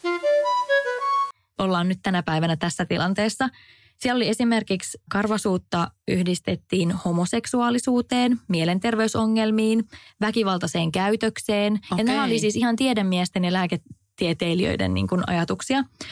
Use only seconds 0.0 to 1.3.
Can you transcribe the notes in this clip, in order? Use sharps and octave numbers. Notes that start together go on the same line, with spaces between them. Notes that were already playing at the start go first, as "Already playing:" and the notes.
F4
D5
B5
C#5
B4
C#6